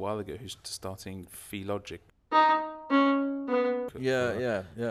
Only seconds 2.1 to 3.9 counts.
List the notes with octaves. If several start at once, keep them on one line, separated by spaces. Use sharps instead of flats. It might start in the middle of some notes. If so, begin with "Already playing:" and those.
D#4
C#4
B3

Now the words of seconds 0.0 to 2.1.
while ago, who's starting Fee Logic.